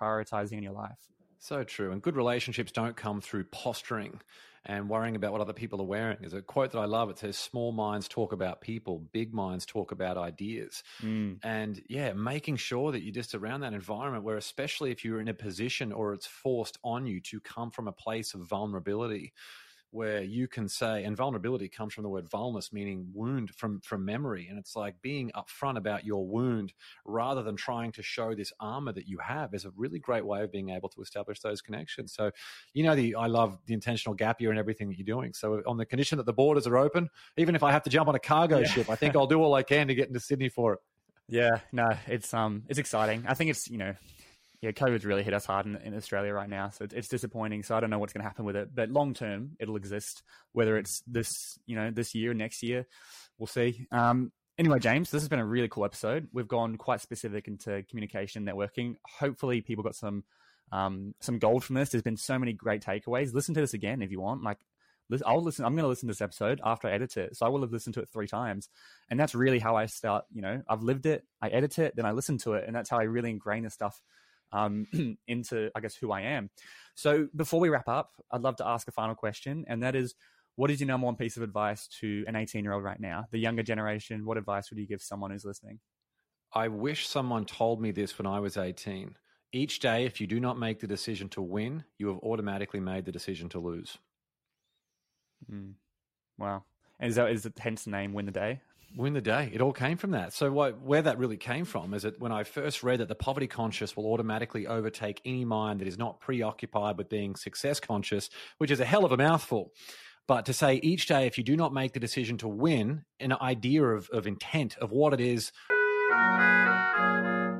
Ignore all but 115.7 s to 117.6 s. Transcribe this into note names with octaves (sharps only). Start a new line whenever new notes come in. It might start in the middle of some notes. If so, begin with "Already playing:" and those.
Already playing: G#4 B4
A#2 F#3 A#3 F#4 A#4
G#4 B4
F#4 A#4
A#2 F#3 A#3 F4 G#4
F4 G#4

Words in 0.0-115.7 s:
prioritizing in your life. So true. And good relationships don't come through posturing and worrying about what other people are wearing. There's a quote that I love. It says, Small minds talk about people, big minds talk about ideas. Mm. And yeah, making sure that you're just around that environment where, especially if you're in a position or it's forced on you to come from a place of vulnerability, where you can say, and vulnerability comes from the word vulnus, meaning wound from from memory, and it's like being upfront about your wound rather than trying to show this armor that you have is a really great way of being able to establish those connections. So, you know, the I love the intentional gap year and everything that you're doing. So, on the condition that the borders are open, even if I have to jump on a cargo yeah. ship, I think I'll do all I can to get into Sydney for it. Yeah, no, it's um, it's exciting. I think it's you know yeah, COVID's really hit us hard in, in Australia right now, so it's, it's, disappointing. So I don't know what's going to happen with it, but long term, it'll exist. Whether it's this, you know, this year, next year, we'll see. Um, anyway, James, this has been a really cool episode. We've gone quite specific into communication networking. Hopefully, people got some um, some gold from this. There's been so many great takeaways. Listen to this again if you want. Like, I'll listen. I'm going to listen to this episode after I edit it, so I will have listened to it three times, and that's really how I start. You know, I've lived it, I edit it, then I listen to it, and that's how I really ingrain the stuff um, into, I guess, who I am. So before we wrap up, I'd love to ask a final question, and that is, what is your number one piece of advice to an 18 year old right now, the younger generation? What advice would you give someone who's listening? I wish someone told me this when I was 18. Each day, if you do not make the decision to win, you have automatically made the decision to lose. Mm. Wow. And is that is it hence the name Win the Day? Win the day. It all came from that. So what, where that really came from is that when I first read that the poverty conscious will automatically overtake any mind that is not preoccupied with being success conscious, which is a hell of a mouthful. But to say each day, if you do not make the decision to win, an idea of, of intent of what it is